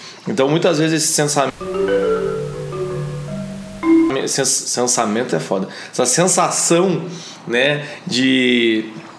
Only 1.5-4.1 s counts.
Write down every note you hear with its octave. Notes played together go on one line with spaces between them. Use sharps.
F#3 F#4
D4 G4
B4
F#3
A4
D3 G4
D3
D3
F#3 F#4
D3
D3
G3
G3
G3
D4 E4